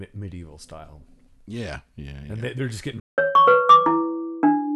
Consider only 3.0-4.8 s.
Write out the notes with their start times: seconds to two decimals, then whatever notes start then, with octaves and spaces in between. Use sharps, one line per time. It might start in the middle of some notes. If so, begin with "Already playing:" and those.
3.18 C#5
3.35 C#6
3.47 B4
3.69 D6
3.86 E4
4.43 D4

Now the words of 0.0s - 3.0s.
me- medieval style, yeah, yeah, yeah. and they, they're just getting